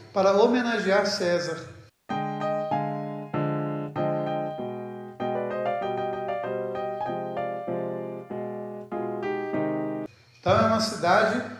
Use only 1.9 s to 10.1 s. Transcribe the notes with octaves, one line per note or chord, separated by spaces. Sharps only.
D3 G#3 D#5 G5
D#5 G5
D3 G#3 F5 G#5
D3 F3 G#3
D3 F3 G#3 D#5 G5
D#5 G5
B2 G#3
B2 G#3 D#5 G5
B4 D5
C5 D#5
D5 F5
B2 G3 D#5 G5
D#5 G5
D#5 G5
D5 F5
B2 G3 C5 D#5
D#5 G5
G#5
C3 F3 G#3 D#5 G5
D5 F5
C3 F3 G#3
B2 G#3
B2 G#3 F4 G#4
D#4 G4
C3 D#3 G#3 D#4 G4